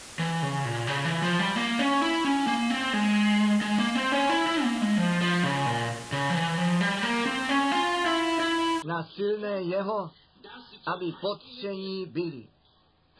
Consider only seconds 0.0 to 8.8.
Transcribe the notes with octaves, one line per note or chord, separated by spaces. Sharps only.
E3
C#3
A#2
C#3
E3
F3
G3
A#3
C#4
E4
C#4
A#3
C4
G#3
G#3
A#3
C4
C#4
E4
E4
A#3
G#3
F3
F3
C#3
A#2
C#3
F3
E3
F3
G3
A#3
C4
C#4
F4
E4
E4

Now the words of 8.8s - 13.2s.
na silné jeho, aby potření byli.